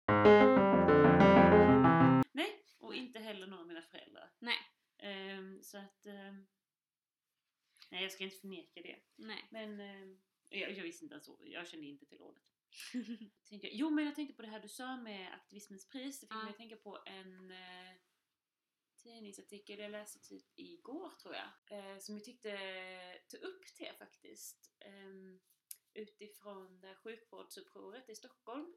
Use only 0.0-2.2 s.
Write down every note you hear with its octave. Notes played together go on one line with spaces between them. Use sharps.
G#2
G#3
C4
G3
F2
D3
F2
G3
F2
G#3
C3
E3
C3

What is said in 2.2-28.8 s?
Nej, och Nej. inte heller någon av mina föräldrar. Nej. Ehm, så att... ehm, nej, jag ska inte förneka det. Nej. Men ehm, jag, jag visste inte ens så. Jag kände inte till ordet. Jo men jag tänkte på det här du sa med aktivismens pris. Det fick Ja. mig att tänka på en eh, tidningsartikel jag läste typ igår tror jag. Eh, som jag tyckte tog upp det faktiskt. ehm, utifrån det sjukvårdsupproret i Stockholm.